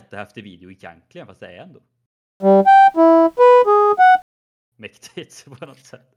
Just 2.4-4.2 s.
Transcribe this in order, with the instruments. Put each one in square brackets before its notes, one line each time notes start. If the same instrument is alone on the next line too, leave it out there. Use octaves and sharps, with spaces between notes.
[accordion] G3
G5
E4
B4
G#4
F#5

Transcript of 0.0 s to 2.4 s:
jättehäftig video egentligen fast det är ändå